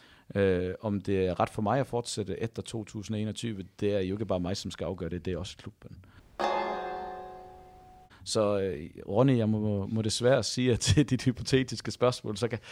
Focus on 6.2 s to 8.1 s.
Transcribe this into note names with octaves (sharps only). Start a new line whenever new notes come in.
F#3 G#4 C5 A5